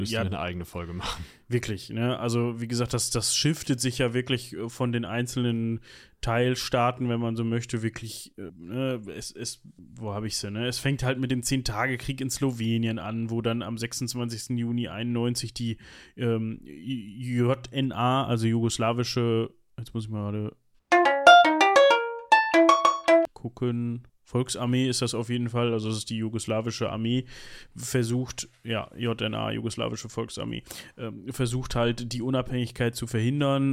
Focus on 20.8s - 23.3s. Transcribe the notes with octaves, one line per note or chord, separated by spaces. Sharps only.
F4
C#4
F5
D#4
G4
C#5
A#4
A5
E4
C#6
C#6
E4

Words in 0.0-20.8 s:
Ja, eine eigene Folge machen. Wirklich, ne? Also wie gesagt, das, das shiftet sich ja wirklich äh, von den einzelnen Teilstaaten, wenn man so möchte, wirklich, äh, ne? es, es, wo habe ich sie, ne? Es fängt halt mit dem Zehn-Tage-Krieg in Slowenien an, wo dann am 26. Juni 91 die ähm, JNA, also jugoslawische, jetzt muss ich mal gerade